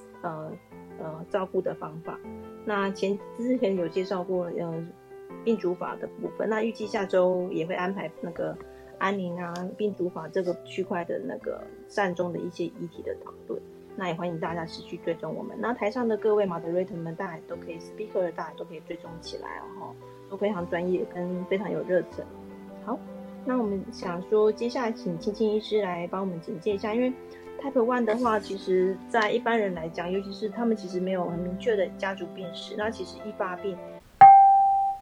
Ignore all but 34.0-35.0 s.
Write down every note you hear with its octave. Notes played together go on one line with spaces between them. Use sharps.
G5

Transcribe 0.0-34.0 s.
呃呃照顾的方法。那前之前有介绍过呃病主法的部分，那预计下周也会安排那个。安宁啊，病毒法这个区块的那个善终的一些议题的讨论，那也欢迎大家持续追踪我们。那台上的各位 moderator 们，大家都可以 speaker，大家都可以追踪起来哦，都非常专业跟非常有热忱。好，那我们想说，接下来请青青医师来帮我们简介一下，因为 Type One 的话，其实在一般人来讲，尤其是他们其实没有很明确的家族病史，那其实一发病